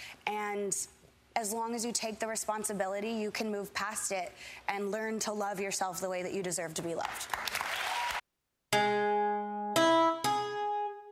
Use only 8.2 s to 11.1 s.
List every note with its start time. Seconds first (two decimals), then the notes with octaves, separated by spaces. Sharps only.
8.73 G#3
9.76 E4
10.24 G#4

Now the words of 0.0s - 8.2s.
And as long as you take the responsibility, you can move past it and learn to love yourself the way that you deserve to be loved.